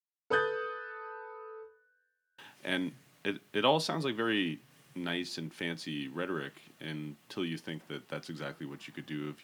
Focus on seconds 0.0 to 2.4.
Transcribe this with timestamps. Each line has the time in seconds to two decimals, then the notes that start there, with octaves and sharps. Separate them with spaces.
0.30 A4 B4 D#6 F#6 G6 A6